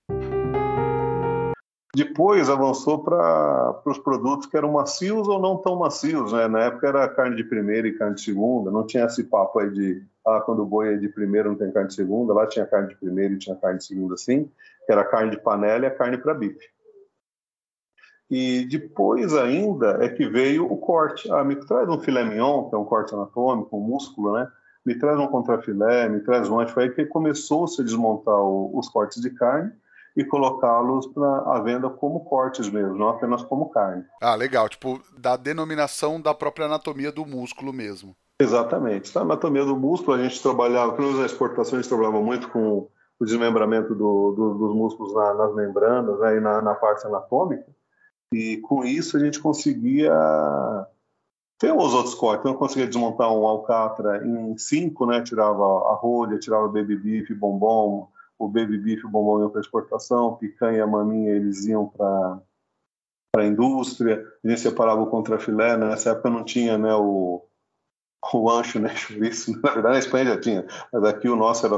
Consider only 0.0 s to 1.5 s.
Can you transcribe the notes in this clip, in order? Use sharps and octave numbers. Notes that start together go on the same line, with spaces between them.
C2 G4
G4
C3
G#4
C3 A#4
A#4
F3
A#4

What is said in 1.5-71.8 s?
Depois avançou para os produtos que eram macios ou não tão macios, né? Na época era carne de primeira e carne de segunda, não tinha esse papo aí de ah, quando o boi é de primeira não tem carne de segunda, lá tinha carne de primeira e tinha carne de segunda sim, que era carne de panela e a carne para bife. E depois ainda é que veio o corte. Ah, me traz um filé mignon, que é um corte anatômico, um músculo, né? Me traz um contrafilé, me traz um aí que começou-se a desmontar o, os cortes de carne e colocá-los à venda como cortes mesmo, não apenas como carne. Ah, legal. Tipo, da denominação da própria anatomia do músculo mesmo. Exatamente. Na anatomia do músculo, a gente trabalhava, pelo menos na exportação, a gente trabalhava muito com o desmembramento do, do, dos músculos na, nas membranas né, e na, na, parte anatômica. E com isso a gente conseguia ter os outros cortes. Então, eu conseguia desmontar um alcatra em cinco, né? Tirava a rolha, tirava baby beef, bombom, o baby beef, o bombom iam para exportação, picanha, maminha, eles iam para para a indústria, a gente separava o contrafilé, né? nessa época não tinha né, o, o ancho, né, chouriço, na verdade na Espanha já tinha, mas aqui o nosso era